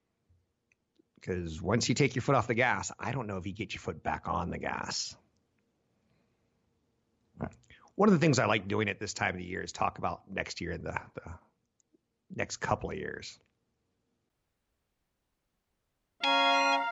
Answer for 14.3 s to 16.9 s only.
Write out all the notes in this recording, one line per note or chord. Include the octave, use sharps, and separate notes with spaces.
C#4 F5 G#5 A#5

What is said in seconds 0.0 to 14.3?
Because once you take your foot off the gas, I don't know if you get your foot back on the gas. One of the things I like doing at this time of the year is talk about next year and the, the next couple of years,